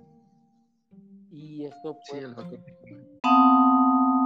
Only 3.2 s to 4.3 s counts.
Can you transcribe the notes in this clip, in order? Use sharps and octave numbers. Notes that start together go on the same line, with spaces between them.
B3 C4 F5 F#5 A5 D#6